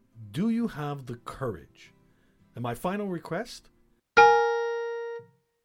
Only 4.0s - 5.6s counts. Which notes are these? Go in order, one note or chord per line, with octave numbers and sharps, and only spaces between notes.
A#4 G#5 F6